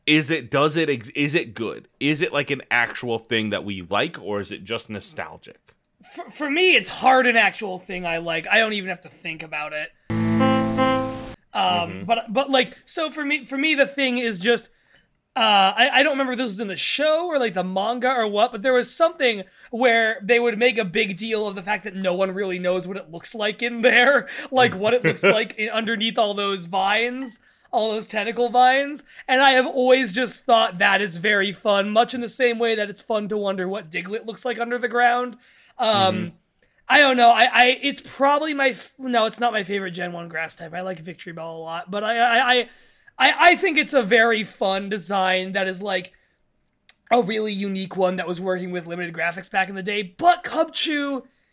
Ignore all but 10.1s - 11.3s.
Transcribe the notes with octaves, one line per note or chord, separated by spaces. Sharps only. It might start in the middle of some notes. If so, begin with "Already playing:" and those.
Already playing: A2 E3 A3
C4
C4